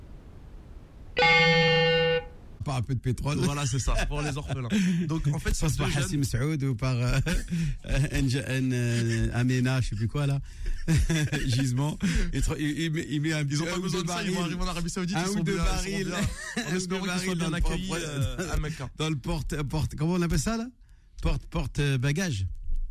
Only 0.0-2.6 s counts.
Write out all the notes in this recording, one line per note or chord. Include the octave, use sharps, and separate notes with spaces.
B4 G#5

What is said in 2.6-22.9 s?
pas un peu de pétrole. Voilà, c'est ça, pour les orphelins. Donc, en fait, Ça se par. Hassim Saoud ou par euh, euh, Amena, je sais plus quoi là, gisement. Il, tra- il, il met, il met un Ils ont pas besoin de ça, ils vont arriver en Arabie Saoudite, Un ou deux barils. En espérant qu'ils soient bien dans le accueillis propre- euh, à Mecca. dans le porte, porte, comment on appelle ça là? Porte, porte euh, bagage,